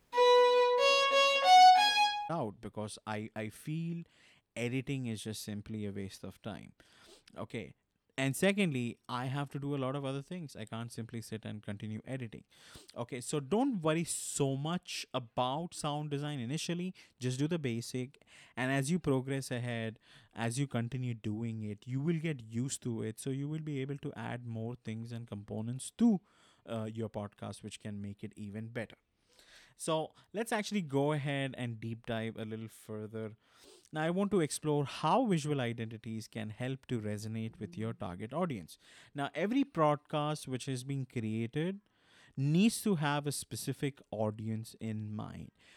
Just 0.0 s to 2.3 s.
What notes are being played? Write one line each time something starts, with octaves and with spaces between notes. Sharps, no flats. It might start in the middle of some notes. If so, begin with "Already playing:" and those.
B4
C#5
C#5
F#5
G#5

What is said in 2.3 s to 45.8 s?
out because I, I feel editing is just simply a waste of time okay and secondly i have to do a lot of other things. I can't simply sit and continue editing. Okay so don't worry so much about sound design initially. Just do the basic. And as you progress ahead as you continue doing it you will get used to it. So you will be able to add more things and components to uh, your podcast which can make it even better so let's actually go ahead and deep dive a little further. Now, I want to explore how visual identities can help to resonate with your target audience. Now, every broadcast which is being created needs to have a specific audience in mind